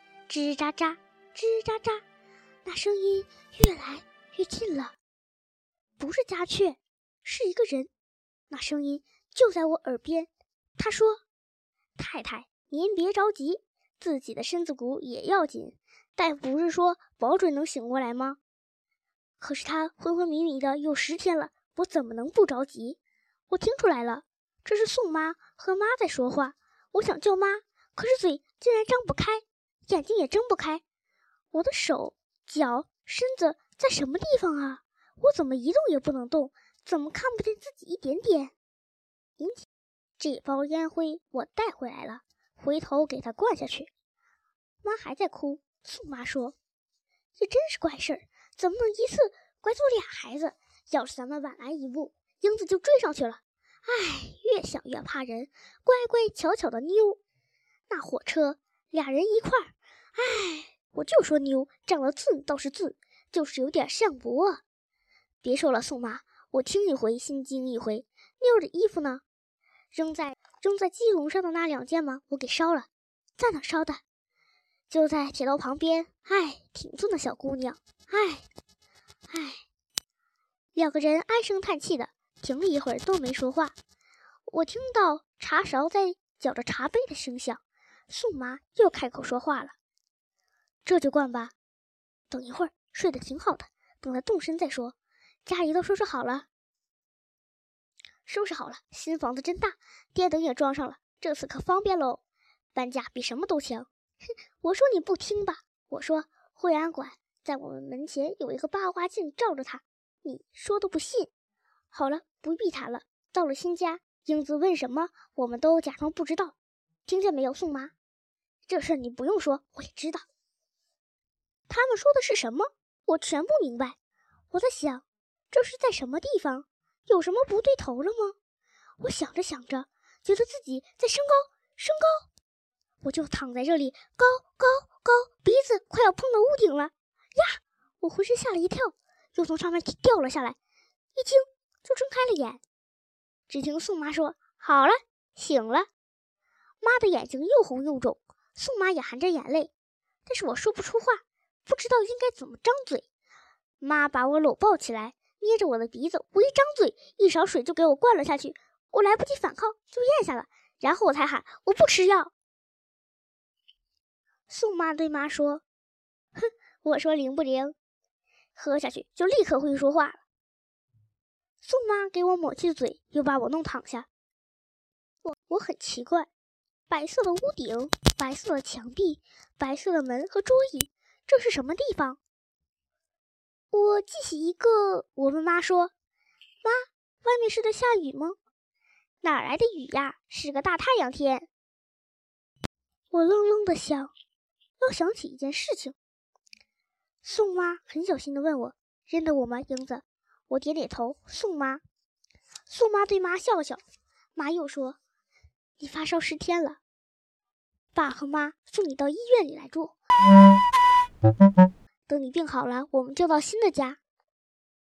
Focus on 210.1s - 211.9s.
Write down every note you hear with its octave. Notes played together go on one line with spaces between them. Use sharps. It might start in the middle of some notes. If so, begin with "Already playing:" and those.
Already playing: B5
G3
C6
B5
A2
G3
F#3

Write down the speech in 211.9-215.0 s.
等你病好了，我们就到新的家。”